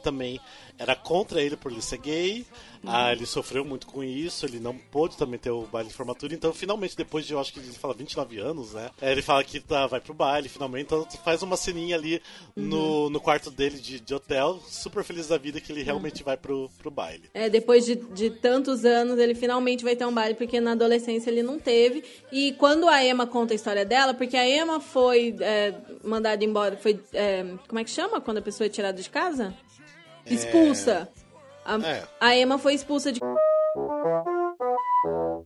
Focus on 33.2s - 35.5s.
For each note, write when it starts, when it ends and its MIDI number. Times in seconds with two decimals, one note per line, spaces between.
33.21 33.33 47
33.35 33.70 75
33.76 33.85 37
33.88 34.02 62
34.04 34.18 52
34.26 34.48 65
34.61 34.73 59
34.77 35.04 83
35.04 35.34 40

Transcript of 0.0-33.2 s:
também era contra ele por ele ser gay. Uhum. Ah, ele sofreu muito com isso, ele não pôde também ter o baile de formatura. Então, finalmente, depois de eu acho que ele fala 29 anos, né? é, Ele fala que tá, vai pro baile, finalmente. Então, faz uma ceninha ali no, Uhum. no quarto dele de, de hotel, super feliz da vida que ele realmente vai pro, pro baile. É, depois de, de tantos anos, ele finalmente vai ter um baile, porque na adolescência ele não teve. E quando a Emma conta a história dela, porque a Emma foi é, mandada embora, foi. é, como é que chama quando a pessoa é tirada de casa? Expulsa. A, É. a Emma foi expulsa de